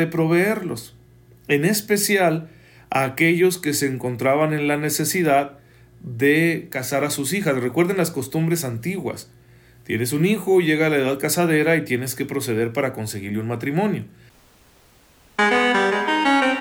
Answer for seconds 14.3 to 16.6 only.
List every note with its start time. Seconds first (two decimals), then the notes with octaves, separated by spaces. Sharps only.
15.39 G#3
15.51 B3
15.74 G3
15.91 G#3
16.08 D#4
16.25 C#4
16.42 C4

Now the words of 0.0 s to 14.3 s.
de proveerlos. En especial, a aquellos que se encontraban en la necesidad de casar a sus hijas. Recuerden las costumbres antiguas. Tienes un hijo, llega a la edad casadera y tienes que proceder para conseguirle un matrimonio.